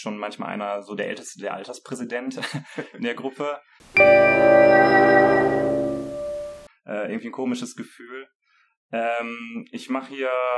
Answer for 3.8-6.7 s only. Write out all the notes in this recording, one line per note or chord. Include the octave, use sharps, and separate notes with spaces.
C#2 A2 G4 D5 D7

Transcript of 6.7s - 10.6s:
Äh, irgendwie ein komisches Gefühl. Ähm, ich mache hier,